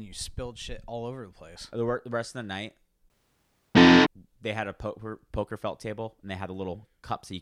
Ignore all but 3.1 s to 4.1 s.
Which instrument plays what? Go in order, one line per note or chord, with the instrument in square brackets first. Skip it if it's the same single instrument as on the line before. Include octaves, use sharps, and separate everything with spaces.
[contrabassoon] F2 [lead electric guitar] D#4 A4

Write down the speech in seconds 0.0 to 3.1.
You spilled shit all over the place. the, rest of the night